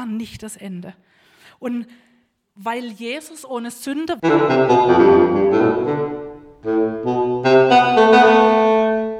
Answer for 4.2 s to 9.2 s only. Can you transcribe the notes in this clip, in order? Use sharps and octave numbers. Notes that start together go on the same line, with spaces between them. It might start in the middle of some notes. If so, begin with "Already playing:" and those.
E3
D3
C3
B2
F2
G2
F2
G2
A2
B2
D3
A2
B2
C3
B3
A3
B3
A3